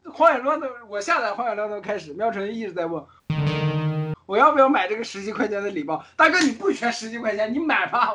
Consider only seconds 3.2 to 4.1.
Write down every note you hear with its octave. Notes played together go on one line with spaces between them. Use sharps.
D#3
D3
D#3